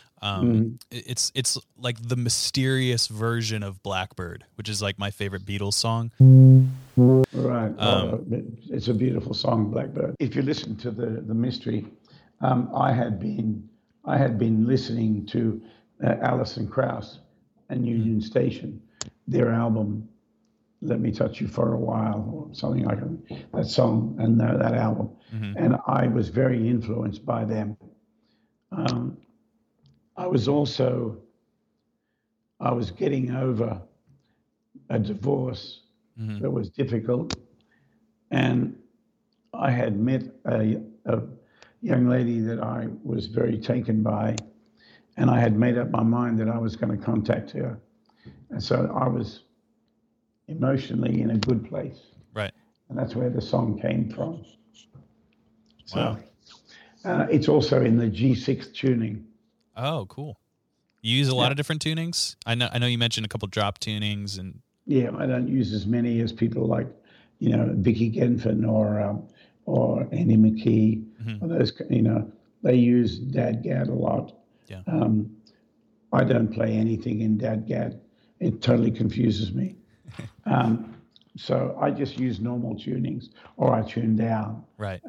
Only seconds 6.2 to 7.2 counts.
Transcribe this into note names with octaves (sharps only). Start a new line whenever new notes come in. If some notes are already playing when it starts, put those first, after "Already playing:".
Already playing: C3
B2
C3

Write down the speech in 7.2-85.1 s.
Right. Oh, it's a beautiful song, Blackbird. If you listen to the the mystery, um, I had been I had been listening to uh, Alison Krauss and Union Station, their album "Let Me Touch You for a While" or something like that. That song and uh, that album, and I was very influenced by them. Um, I was also I was getting over a divorce that was difficult. And I had met a, a young lady that I was very taken by, and I had made up my mind that I was going to contact her. And so I was emotionally in a good place. Right. And that's where the song came from. So Wow. uh, it's also in the G6 tuning. Oh, cool. You use a lot of different tunings. I know. I know you mentioned a couple drop tunings and Yeah, I don't use as many as people like, you know, Vicki Genfan or um, or Andy McKee. Or those, you know, they use DADGAD a lot. yeah. Um, I don't play anything in DADGAD. It totally confuses me. um, so I just use normal tunings or I tune down right.